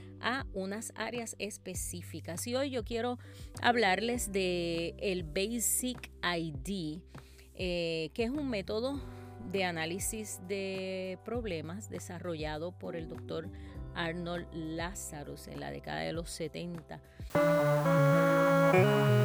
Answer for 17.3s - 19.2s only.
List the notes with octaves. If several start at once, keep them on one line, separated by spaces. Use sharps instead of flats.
E3 D4
D3
E3 C#4
D3
E3
F#3
B2
C#3 G#3
B2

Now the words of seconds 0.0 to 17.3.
a unas áreas específicas. Y hoy yo quiero hablarles de el Basic ID, eh, que es un método de análisis de problemas desarrollado por el doctor Arnold Lazarus en la década de los 70.